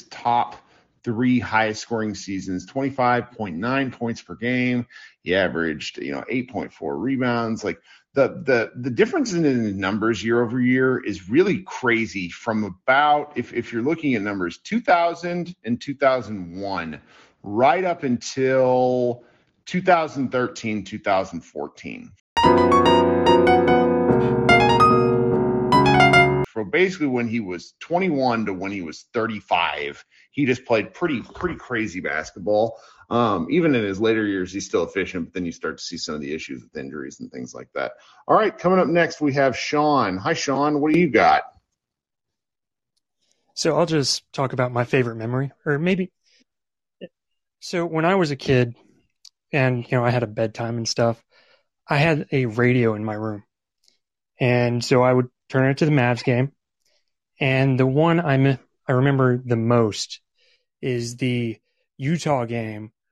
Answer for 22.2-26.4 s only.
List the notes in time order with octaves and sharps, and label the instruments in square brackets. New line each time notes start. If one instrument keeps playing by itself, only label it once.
[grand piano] A#5
[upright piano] F#2 F3 B3 [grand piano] B5
[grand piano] B5
C#6
[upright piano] F#2 F3 B3 [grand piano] A#5
[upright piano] F#2 F3 B3 [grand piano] A#5
[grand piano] F#5
[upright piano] F#2 F3 B3 [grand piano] F#5
[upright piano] C#2 B2 A#3
[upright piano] C#2 B2 A#3 [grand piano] F5
[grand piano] G#5
A#5
D#6
[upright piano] C#2 B2 A#3
C#2 B2 A#3
[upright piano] C#2 C#3 F#3 [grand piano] B5
[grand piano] G#5
F#5
F5
[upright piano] C#2 C#3 F#3 [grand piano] F5